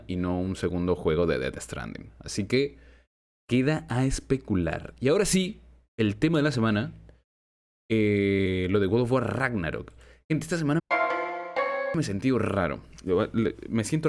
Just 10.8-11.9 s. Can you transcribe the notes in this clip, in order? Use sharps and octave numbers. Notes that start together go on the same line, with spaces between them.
B2 E4 F5 C6
F3
C4 C#5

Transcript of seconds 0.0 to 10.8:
y no un segundo juego de Death Stranding. Así que queda a especular. Y ahora sí, el tema de la semana, eh, lo de God of War Ragnarok. Gente, esta semana